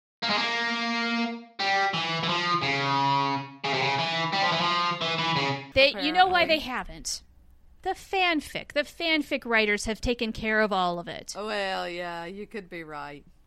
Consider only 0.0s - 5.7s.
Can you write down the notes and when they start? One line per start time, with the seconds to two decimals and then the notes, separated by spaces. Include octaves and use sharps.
0.23 A#3
0.30 G#3
0.38 A#3
1.60 G3
1.94 E3
2.23 E3
2.28 F3
2.63 C#3
3.65 C#3
3.74 C3
3.82 C#3
3.99 E3
4.33 G3
4.42 F3
4.52 E3
4.61 F3
5.01 E3
5.19 E3
5.36 C#3